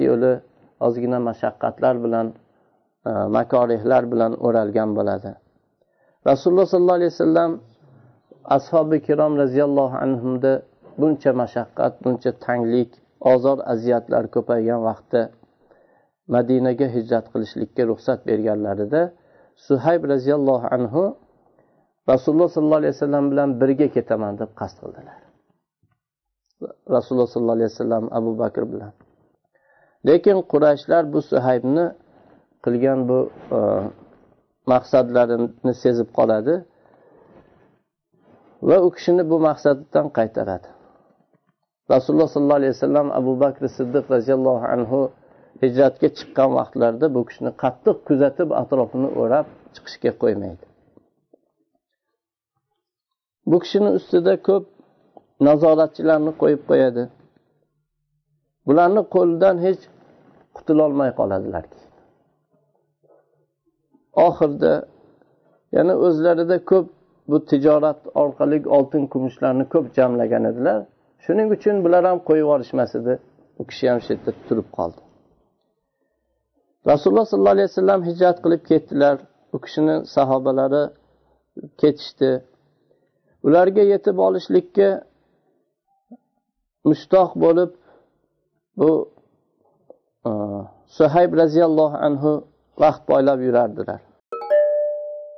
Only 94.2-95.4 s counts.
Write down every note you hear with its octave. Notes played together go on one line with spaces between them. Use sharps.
A#4
G#5
D5